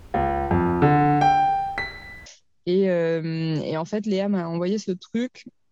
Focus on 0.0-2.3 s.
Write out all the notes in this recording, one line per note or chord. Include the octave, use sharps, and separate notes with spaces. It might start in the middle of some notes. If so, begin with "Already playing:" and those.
C#2
F2
D3
G5
B6